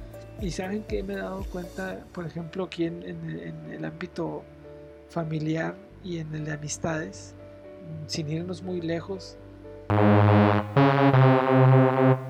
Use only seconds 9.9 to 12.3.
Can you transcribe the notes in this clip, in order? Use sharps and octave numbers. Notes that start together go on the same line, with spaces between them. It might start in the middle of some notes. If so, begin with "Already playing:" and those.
Already playing: G#2
C#3
C3